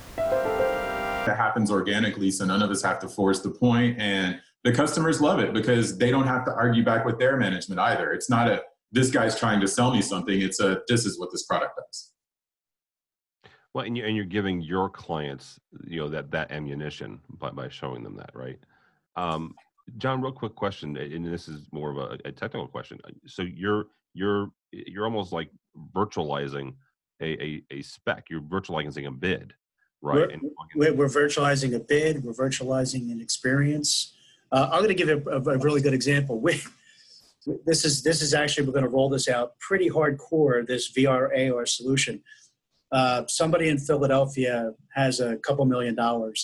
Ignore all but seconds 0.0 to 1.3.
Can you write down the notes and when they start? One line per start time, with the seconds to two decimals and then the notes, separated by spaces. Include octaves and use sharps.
0.18 G3 C4 G4 A#4 E5 F5
0.32 C5
0.45 A4
0.59 C5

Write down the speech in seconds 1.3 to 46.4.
of happens organically so none of us have to force the point and the customers love it because they don't have to argue back with their management either it's not a this guy's trying to sell me something it's a this is what this product does well and, you, and you're giving your clients you know that that ammunition by, by showing them that right um, John, real quick question, and this is more of a, a, technical question. So you're you're you're almost like virtualizing a, a, a spec. You're virtualizing a bid, right? We're, we're, virtualizing a bid. We're virtualizing an experience. Uh, I'm going to give a, a, really good example. We, this is this is actually we're going to roll this out pretty hardcore. This VR AR solution. Uh, somebody in Philadelphia has a couple million dollars,